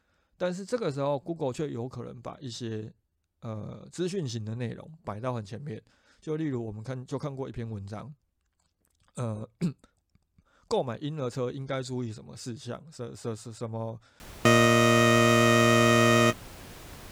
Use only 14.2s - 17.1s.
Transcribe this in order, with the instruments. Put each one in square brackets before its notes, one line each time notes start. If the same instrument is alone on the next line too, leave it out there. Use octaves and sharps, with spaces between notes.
[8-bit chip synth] A#2 D#5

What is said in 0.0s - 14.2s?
但是这个时候，Google 却有可能把一些 呃资讯型的内容摆到很前面。就例如我们看就看过一篇文章，呃，购买婴儿车应该注意什么事项？是是是什么？